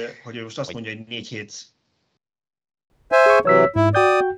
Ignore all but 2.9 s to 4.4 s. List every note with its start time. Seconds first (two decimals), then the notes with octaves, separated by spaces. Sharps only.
3.12 C5 E5 G#5
3.26 G#4 C#6
3.45 C3 E3 F#3 C#5 E6 B6
3.76 G#2 E4
3.95 F#4 D5 G5 D#6 G6